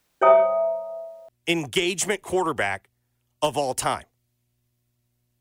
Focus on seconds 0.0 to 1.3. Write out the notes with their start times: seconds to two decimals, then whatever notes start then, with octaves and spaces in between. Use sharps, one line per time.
0.22 C5 C#5 E5 G5 A#5 D#6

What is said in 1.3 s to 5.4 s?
engagement quarterback of all time.